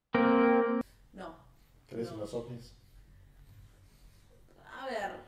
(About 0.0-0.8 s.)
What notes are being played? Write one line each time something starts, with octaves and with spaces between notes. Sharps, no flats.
A#3 C4 A#4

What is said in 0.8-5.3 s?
No. ¿Crees No. en los ovnis? a ver,